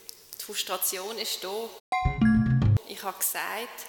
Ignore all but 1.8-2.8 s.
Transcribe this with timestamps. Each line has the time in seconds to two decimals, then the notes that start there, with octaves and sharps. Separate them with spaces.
1.92 F#5 C6 C7
2.05 C#3
2.21 F#1 B2 A3 G#6
2.34 A#2 G#3
2.46 C3 C#4
2.62 G#2 C#3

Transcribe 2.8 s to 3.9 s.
Ich habe gesagt